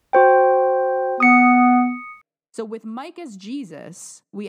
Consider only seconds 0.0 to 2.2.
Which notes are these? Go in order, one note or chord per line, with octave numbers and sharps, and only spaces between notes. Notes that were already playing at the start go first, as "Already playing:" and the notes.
F#4 C5 G5
B3 D#6 C#7